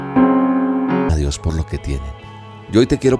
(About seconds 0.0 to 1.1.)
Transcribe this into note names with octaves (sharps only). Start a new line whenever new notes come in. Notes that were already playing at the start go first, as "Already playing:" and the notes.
Already playing: C#2 C#3 F#3
C#2 C#3 F#3 C4
C#3 F#3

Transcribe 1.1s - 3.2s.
a Dios por lo que tienen. Yo hoy te quiero